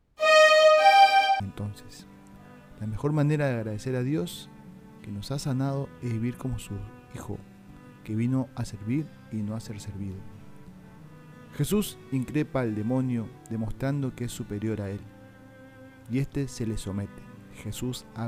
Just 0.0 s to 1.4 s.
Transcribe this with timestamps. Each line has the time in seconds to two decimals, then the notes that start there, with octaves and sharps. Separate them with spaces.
0.22 D#5
0.80 G5